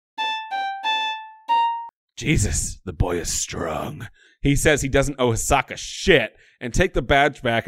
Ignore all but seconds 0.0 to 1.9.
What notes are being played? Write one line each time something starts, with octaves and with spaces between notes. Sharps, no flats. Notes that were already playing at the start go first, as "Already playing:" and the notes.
A5
G5
A5
A#5